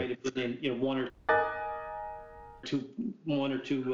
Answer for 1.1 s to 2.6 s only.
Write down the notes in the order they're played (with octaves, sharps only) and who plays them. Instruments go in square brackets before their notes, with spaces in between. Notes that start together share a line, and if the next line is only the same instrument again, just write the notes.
[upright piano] A#4 D#5 G#5 D6 F#6 A6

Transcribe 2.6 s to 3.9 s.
two one or two